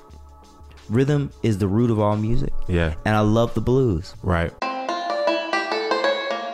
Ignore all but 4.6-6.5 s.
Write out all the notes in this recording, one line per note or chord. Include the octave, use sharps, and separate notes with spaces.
C4
F4
D5
E4
G4
A4
C5
C#5
A#3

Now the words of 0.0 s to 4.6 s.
Rhythm is the root of all music, Yeah. and I love the blues Right.